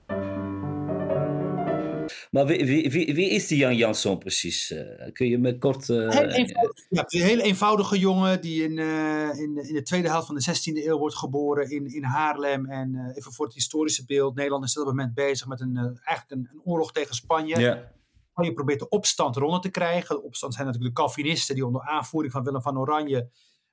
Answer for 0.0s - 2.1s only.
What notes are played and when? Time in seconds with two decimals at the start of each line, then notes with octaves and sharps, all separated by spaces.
0.09 G2 D5 E5
0.36 G2
0.63 D3
0.88 F#3 D#5
0.99 D5
1.09 C#5 D#5
1.15 D3
1.40 F#3
1.58 F5
1.67 D#3 D5 E5
1.93 D#3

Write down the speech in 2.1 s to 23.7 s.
maar wie, wie, wie, wie, is die Jan Jansson precies? Uh, kun je me kort... Uh, heel eenvoudig, ja, een hele eenvoudige jongen die in, in, in de tweede helft van de 16e eeuw wordt geboren in, in Haarlem. En even voor het historische beeld, Nederland is op dat moment bezig met een, eigenlijk een, een, oorlog tegen Spanje. Ja. Spanje probeert de opstand ronde te krijgen. De opstand zijn natuurlijk de Calvinisten die onder aanvoering van Willem van Oranje